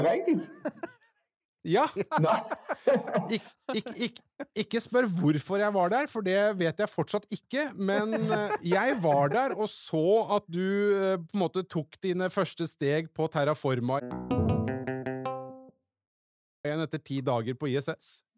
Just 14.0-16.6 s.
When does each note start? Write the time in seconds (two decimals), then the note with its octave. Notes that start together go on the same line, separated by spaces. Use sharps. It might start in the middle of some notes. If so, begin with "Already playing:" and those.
Already playing: B2
14.11 B1
14.30 B2 B3
14.38 A2
14.45 G2
14.49 A2 B3
14.68 C3
14.87 C3
15.06 C3
15.26 C4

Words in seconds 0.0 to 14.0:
det rigtigt? Ja! Nej. Ik, ik, ik, ikke spør hvorfor jeg var der, for det vet jeg fortsatt ikke. Men eh, jeg var der og så at du eh, på en måte tok dine første steg på Terraforma